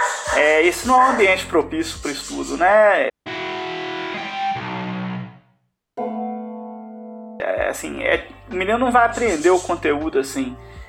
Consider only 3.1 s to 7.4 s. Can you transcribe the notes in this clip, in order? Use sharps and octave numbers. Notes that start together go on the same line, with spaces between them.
E4 F#4
G#3 G5
B1
A3 B3 F5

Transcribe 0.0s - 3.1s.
É, esse não é um ambiente propício para o estudo, né?